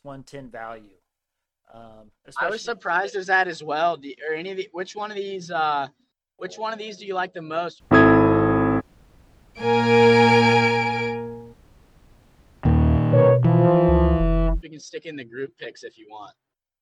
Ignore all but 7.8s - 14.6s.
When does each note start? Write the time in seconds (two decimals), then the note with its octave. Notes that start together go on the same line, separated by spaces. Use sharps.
7.91 G#1 C4 E4 A4 D#6 G#6
9.60 A#2 A#3 A#4 G#5 D7
12.65 D#2 A#2 D#3
13.13 B2 A#4 B4 C#5
13.44 E3 F3
13.88 C#2
14.20 F1